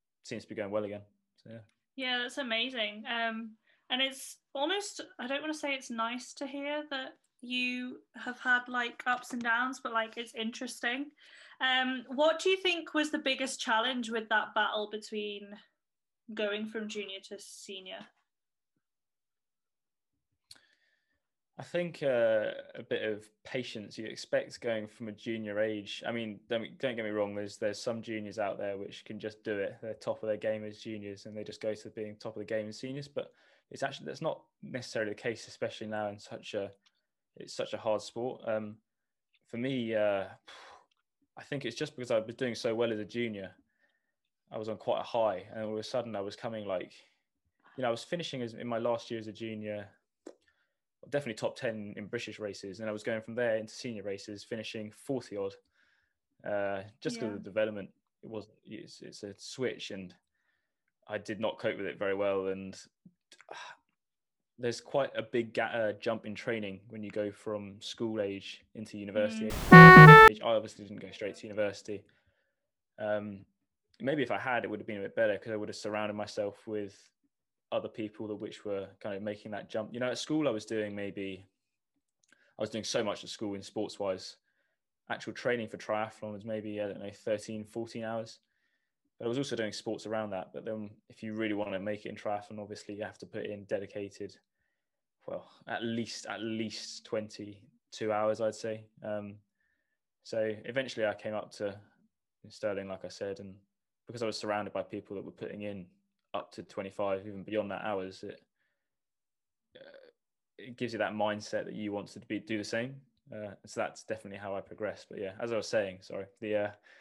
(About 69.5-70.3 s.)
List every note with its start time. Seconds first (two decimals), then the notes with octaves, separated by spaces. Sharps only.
69.72 E3 F#4
69.96 D#3
70.07 A4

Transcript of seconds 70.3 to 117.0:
age. I obviously didn't go straight to university. Um, maybe if I had, it would have been a bit better because I would have surrounded myself with other people that which were kind of making that jump. You know, at school I was doing maybe I was doing so much at school in sports wise. Actual training for triathlon was maybe, I don't know, 13, 14 hours. But I was also doing sports around that. But then if you really want to make it in triathlon, obviously you have to put in dedicated, well, at least, at least 22 hours, I'd say. Um, so eventually I came up to Stirling, like I said, and because I was surrounded by people that were putting in up to 25, even beyond that hours, it, uh, it gives you that mindset that you want to be do the same. Uh, so that's definitely how I progressed. But yeah, as I was saying, sorry, the uh,